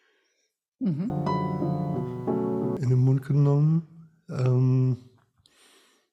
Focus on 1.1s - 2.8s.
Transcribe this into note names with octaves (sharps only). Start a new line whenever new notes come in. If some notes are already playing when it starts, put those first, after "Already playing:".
Already playing: F#2 D3 F3 F#5
F#2 B5
D3 F3
B2
F#3 A3 C#4
B2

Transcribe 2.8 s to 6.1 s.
in den Mund genommen. Ähm,